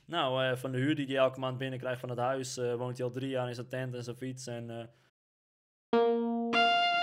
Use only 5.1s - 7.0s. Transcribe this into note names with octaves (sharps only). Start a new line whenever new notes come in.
A#3
F5